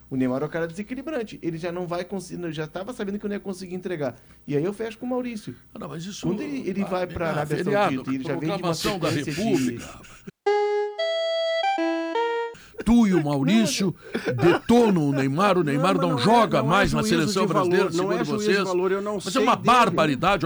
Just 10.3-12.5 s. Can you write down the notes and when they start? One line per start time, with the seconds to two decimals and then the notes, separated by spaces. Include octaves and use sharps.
10.47 G#4
10.99 E5
11.64 G5
11.78 E4
12.15 A#4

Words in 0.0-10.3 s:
O Neymar é o cara desequilibrante. Ele já não vai conseguir, já estava sabendo que eu não ia conseguir entregar. E aí eu fecho com o Maurício. Ah, não, mas isso... Quando ele- ele vai pra ah, Arábia Saudita e ele já vem de uma proclamação da sequência de- República.